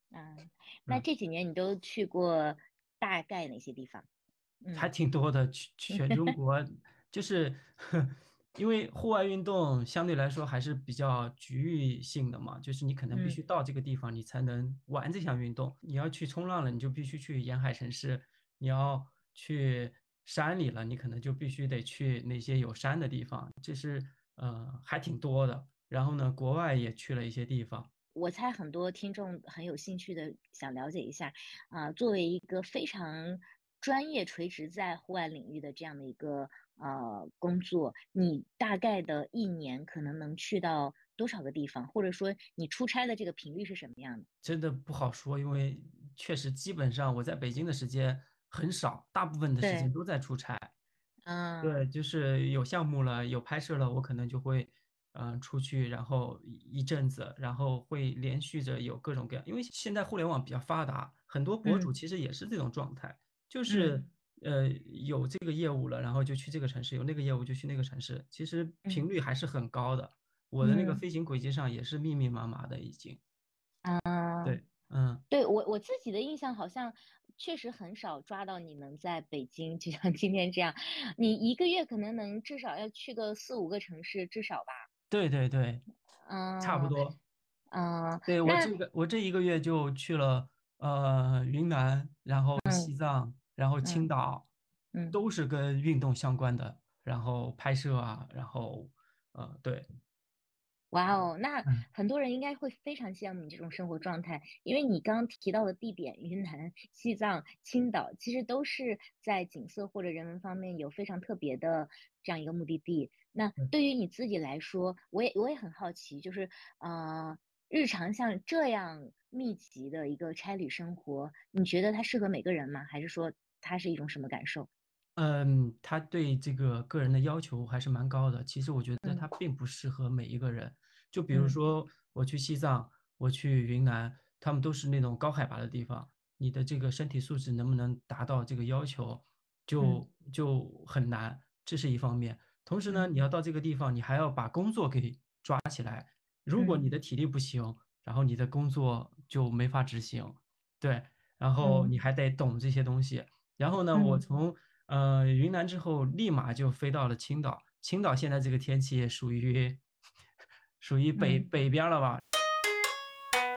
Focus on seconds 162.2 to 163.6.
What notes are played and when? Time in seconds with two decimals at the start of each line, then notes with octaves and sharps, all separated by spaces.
162.33 D#5
162.64 G#4
162.84 C#5
163.33 B3